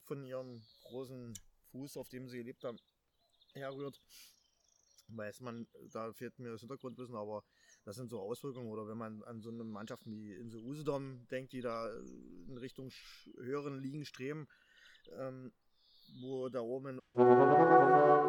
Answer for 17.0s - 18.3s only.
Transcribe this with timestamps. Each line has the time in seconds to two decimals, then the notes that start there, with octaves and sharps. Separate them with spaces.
17.17 B2 F#4
17.28 B2
17.38 C#3
17.48 D3
17.58 E3
17.69 E3
17.79 C#3
17.93 D3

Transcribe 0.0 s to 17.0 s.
von ihrem großen Fuß, auf dem sie gelebt haben, herrührt. Weiß man, da fehlt mir das Hintergrundwissen, aber das sind so Auswirkungen. Oder wenn man an so eine Mannschaft wie Insel Usedom denkt, die da in Richtung höheren Ligen streben, ähm, wo da oben